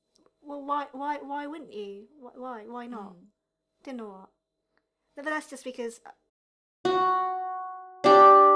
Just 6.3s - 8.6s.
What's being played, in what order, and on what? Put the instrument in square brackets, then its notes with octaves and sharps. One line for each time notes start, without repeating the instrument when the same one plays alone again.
[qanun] F#4
D4 G4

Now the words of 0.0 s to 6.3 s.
well, why, why, why wouldn't you? Why, why, why not? っていうのは。But that's just because